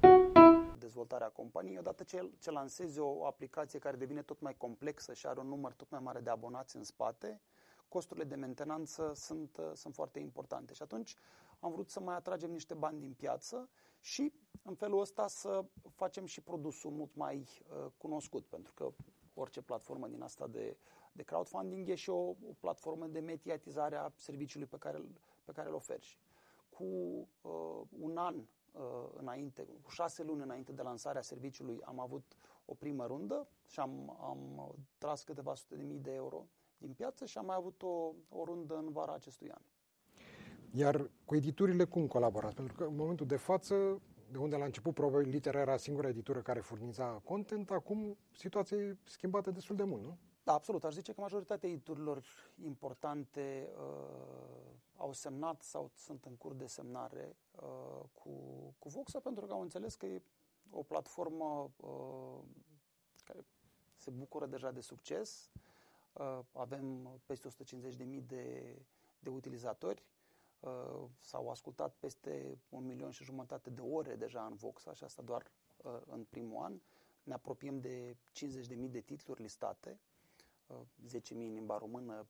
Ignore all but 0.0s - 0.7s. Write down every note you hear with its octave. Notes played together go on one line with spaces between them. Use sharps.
F#4
E4